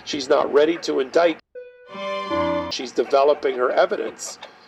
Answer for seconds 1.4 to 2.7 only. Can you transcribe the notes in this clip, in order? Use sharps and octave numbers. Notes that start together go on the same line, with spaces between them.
B4
G3 D5 C6 D6
F2 D4 E4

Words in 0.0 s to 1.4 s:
She's not ready to indict.